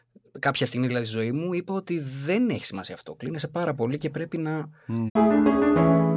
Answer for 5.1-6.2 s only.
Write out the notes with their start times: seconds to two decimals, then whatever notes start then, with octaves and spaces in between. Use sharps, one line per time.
5.15 A3 E4 G#4
5.30 D4
5.46 C#4 G#4
5.62 D4
5.76 E3 C#4 E4